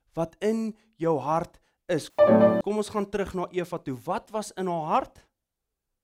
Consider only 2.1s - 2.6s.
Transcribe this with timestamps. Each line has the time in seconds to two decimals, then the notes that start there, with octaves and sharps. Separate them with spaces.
2.18 D5
2.27 A2 F#3 A3 C#5
2.41 D5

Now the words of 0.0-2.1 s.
wat in jou hart is.